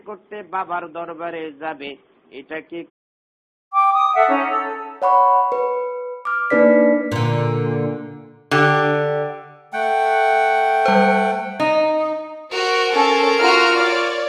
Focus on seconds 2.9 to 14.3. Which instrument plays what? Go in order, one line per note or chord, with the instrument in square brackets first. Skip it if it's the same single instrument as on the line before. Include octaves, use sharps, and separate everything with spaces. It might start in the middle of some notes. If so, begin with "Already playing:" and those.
[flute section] G5 D6
D#6
A4 E5 F#5
C#4 D#4
A4 E6
A4
[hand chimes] C#5 F#5 B5 C#6
B4
D6 F6
A#3 D4 D#4 B4 D5 B6
[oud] A#2 D3
[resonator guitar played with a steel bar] D3 G4
[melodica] A3 F#5 G5
[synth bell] G3 C5
[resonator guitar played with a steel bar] D#4
[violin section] F#4 [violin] A#4 C5
[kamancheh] C#4 [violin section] A4
[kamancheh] F4 F6 [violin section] F#4 A#5
[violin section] C#5 D5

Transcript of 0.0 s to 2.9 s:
করতে বাবার দরবারে যাবে। এটাকে